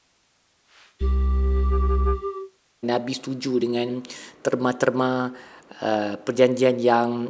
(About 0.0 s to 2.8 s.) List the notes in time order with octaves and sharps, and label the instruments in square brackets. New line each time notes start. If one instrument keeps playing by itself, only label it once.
[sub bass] C2 [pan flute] G4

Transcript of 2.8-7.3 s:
Nabi setuju dengan terma-terma Uh, perjanjian yang